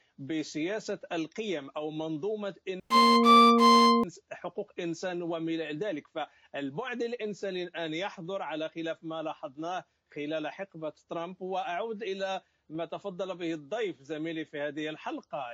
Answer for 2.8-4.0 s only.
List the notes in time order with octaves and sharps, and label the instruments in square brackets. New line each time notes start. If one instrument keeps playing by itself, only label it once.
[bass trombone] A#3 [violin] C6
[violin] D6
C6